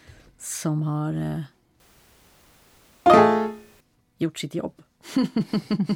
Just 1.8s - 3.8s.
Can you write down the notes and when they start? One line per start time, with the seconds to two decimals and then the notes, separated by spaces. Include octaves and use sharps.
3.06 F4
3.10 D#5
3.13 A3
3.17 G#4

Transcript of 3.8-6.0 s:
gjort sitt jobb.